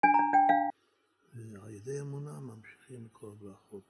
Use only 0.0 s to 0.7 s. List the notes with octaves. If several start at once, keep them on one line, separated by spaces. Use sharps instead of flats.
D4 G#5
A#5
D4
D4 G5
D4 F5